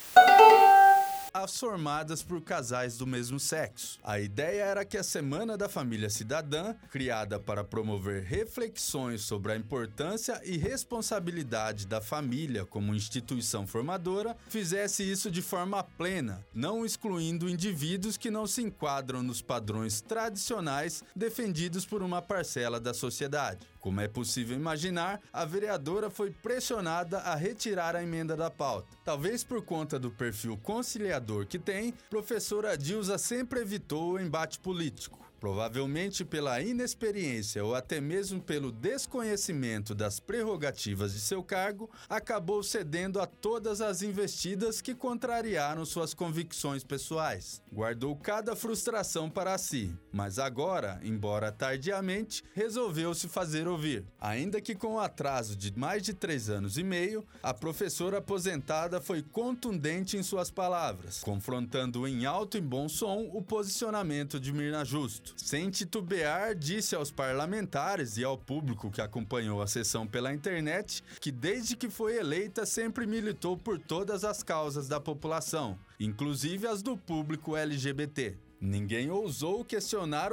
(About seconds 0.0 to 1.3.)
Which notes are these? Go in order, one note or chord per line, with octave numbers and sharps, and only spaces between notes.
F#5
G4
A4
G4